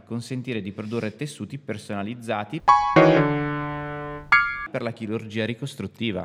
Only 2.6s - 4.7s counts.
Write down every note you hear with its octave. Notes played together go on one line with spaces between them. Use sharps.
G#5 B5 C#6
D#3 E3 F#4 C#5 D#5 C7
D3
D6 F6 G#6 C7 C#7